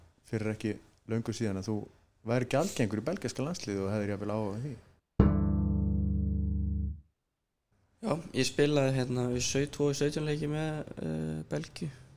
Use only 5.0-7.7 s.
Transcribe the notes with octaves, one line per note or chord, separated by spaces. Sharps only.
D2 G2 D3 E3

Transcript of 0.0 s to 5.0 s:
fyrir ekki löngu síðan að þú væri ekki algengur í belgiska landslið og hefur jáfnvel áhuga því.